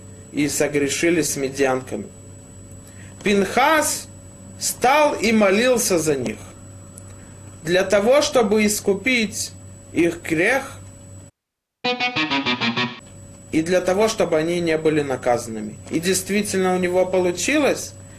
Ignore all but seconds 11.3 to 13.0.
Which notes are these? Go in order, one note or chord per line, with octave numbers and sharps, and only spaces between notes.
B3
B3
D#3
C#3
B2
A#2
B2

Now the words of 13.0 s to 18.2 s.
и для того, чтобы они не были наказанными. И действительно у него получилось.